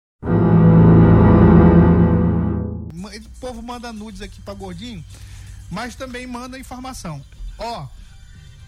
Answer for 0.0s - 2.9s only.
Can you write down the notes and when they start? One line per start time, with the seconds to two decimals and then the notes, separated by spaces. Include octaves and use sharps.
0.24 A1 E2 G#2 E3 F3 G#3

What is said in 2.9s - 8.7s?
O povo manda nudes aqui pra gordinho, mas também manda informação. Ó,